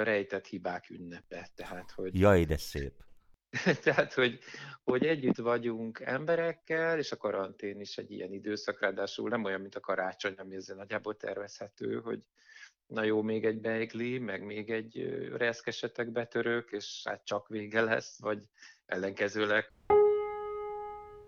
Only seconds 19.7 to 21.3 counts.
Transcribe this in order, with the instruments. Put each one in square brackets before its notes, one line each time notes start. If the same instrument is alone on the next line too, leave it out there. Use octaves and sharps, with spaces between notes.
[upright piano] G#4